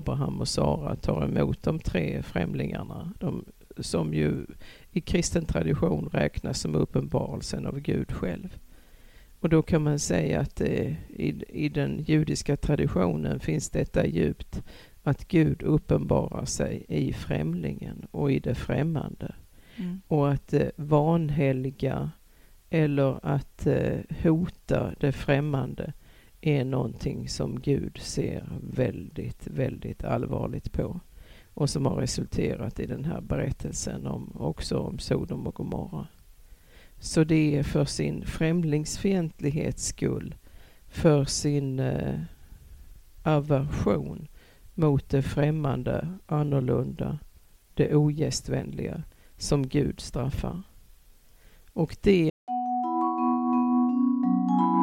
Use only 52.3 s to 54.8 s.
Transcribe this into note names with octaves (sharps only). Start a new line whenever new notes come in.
B3 F#5
F#5
E4 B5
C#6
B3
B3
C#4
F#3
G#5
E4 B5